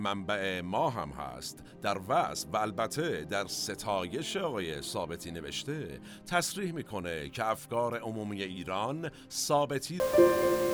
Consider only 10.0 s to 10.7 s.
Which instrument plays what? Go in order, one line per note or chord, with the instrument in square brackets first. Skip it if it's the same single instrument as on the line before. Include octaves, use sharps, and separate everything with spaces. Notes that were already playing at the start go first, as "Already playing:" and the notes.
Already playing: [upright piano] C5 D5
D5
[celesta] F4 [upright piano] C5
[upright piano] C5